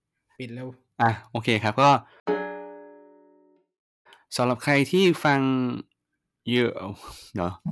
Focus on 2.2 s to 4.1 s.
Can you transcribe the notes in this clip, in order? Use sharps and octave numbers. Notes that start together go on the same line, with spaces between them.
F#3 D4 G#4